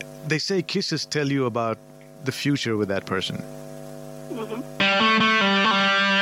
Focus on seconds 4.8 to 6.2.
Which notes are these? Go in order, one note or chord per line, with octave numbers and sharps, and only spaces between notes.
G3
A3
A3
G3
A3
G3